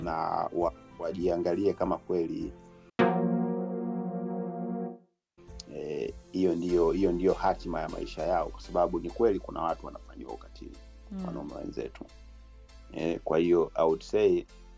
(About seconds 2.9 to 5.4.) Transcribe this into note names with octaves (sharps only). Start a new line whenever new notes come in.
F3 F#3 A#3